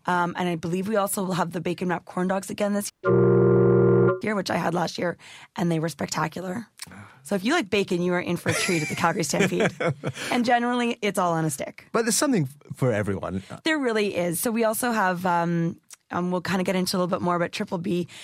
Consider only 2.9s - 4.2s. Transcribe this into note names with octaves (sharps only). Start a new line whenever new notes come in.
B2 F#3 F4 G4 A#4